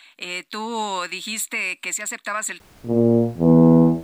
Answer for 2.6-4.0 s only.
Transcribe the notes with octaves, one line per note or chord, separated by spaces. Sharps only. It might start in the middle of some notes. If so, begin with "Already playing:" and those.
A#2
E2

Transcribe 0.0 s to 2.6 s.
eh, tú dijiste que si aceptabas el